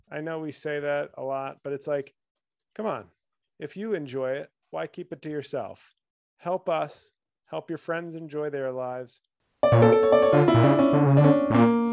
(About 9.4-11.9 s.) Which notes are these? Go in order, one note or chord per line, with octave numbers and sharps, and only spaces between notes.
D5
A#2 C#5
A4
A4
C#5
D5
C#5
D3 F4
E4
A#2
C#3 D4
C#4
D3
C#3
D3 D4
C#4
A2
A#2 A#3